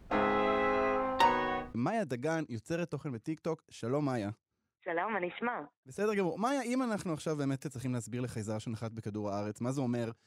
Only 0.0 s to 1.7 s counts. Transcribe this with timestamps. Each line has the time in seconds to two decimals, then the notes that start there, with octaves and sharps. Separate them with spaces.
0.11 C#2 G#2 C4 G#4 E5
1.20 D#3 B3 F#4 B4 C#5 A#5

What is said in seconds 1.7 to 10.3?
מאיה דגן יוצרת תוכן בטיקטוק. שלום מאיה. שלום, מה נשמע? בסדר גמור. מאיה, אם אנחנו עכשיו באמת צריכים להסביר לחייזר שנחת בכדור הארץ, מה זה אומר